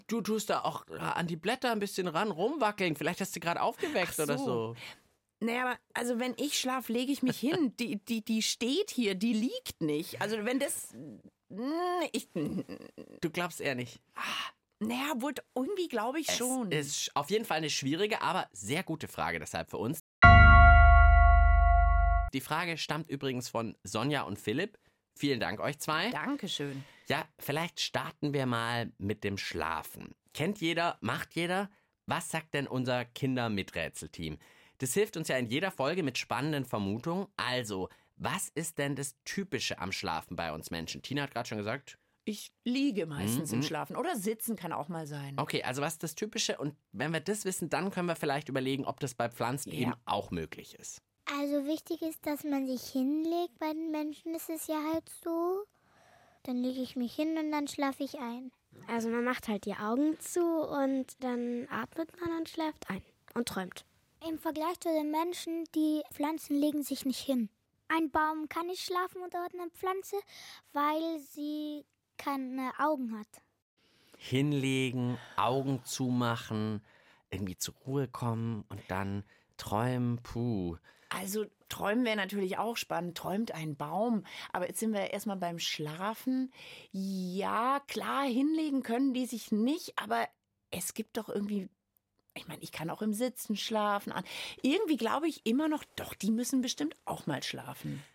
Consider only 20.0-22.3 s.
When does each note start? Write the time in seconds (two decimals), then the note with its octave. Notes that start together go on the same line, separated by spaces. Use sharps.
20.22 G1 D2 F5 C#6 F6 B6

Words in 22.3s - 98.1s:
Die Frage stammt übrigens von Sonja und Philipp. Vielen Dank euch zwei. Dankeschön. Ja, vielleicht starten wir mal mit dem Schlafen. Kennt jeder, macht jeder? Was sagt denn unser Kinder-Miträtselteam? Das hilft uns ja in jeder Folge mit spannenden Vermutungen. Also, was ist denn das Typische am Schlafen bei uns Menschen? Tina hat gerade schon gesagt. Ich liege meistens im Schlafen. Oder sitzen kann auch mal sein. Okay, also was ist das Typische? Und wenn wir das wissen, dann können wir vielleicht überlegen, ob das bei Pflanzen Ja. eben auch möglich ist. Also wichtig ist, dass man sich hinlegt. Bei den Menschen ist es ja halt so. Dann lege ich mich hin und dann schlafe ich ein. Also man macht halt die Augen zu und dann atmet man und schläft ein und träumt. Im Vergleich zu den Menschen, die Pflanzen legen sich nicht hin. Ein Baum kann nicht schlafen unter einer Pflanze, weil sie keine Augen hat. Hinlegen, Augen zumachen, irgendwie zur Ruhe kommen und dann träumen. Puh. Also träumen wäre natürlich auch spannend. Träumt ein Baum. Aber jetzt sind wir erstmal beim Schlafen. Ja, klar, hinlegen können die sich nicht, aber es gibt doch irgendwie. Ich meine, ich kann auch im Sitzen schlafen. Irgendwie glaube ich immer noch, doch, die müssen bestimmt auch mal schlafen.